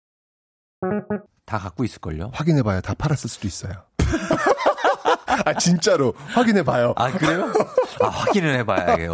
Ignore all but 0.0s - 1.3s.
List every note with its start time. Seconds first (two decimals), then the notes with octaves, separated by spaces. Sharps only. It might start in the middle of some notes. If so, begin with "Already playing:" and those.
0.82 F#3
0.91 G#3
1.10 G#3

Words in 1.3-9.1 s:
다 갖고 있을걸요. 확인해봐요. 다 팔았을 수도 있어요. 아, 진짜로. 확인해 봐요. 아 그래요? 아 확인을 해봐야겠어요.